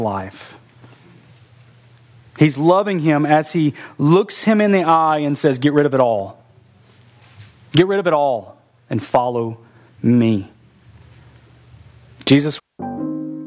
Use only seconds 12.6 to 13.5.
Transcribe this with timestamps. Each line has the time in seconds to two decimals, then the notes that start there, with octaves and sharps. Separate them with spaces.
12.79 G1 G5
12.97 D#3 C4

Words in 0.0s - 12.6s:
life. He's loving him as he looks him in the eye and says, Get rid of it all. Get rid of it all and follow me. Jesus